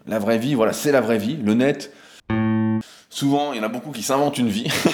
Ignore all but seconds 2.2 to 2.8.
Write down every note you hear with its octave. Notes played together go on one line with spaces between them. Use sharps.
A2